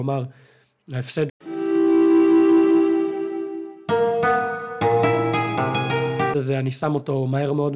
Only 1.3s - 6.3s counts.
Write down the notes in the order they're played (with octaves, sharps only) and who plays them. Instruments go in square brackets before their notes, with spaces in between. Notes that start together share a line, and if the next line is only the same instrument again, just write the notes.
[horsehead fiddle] E4 G4
[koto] A#3
B3
A#2
E4
G#4
C3
G#5
A#4
G4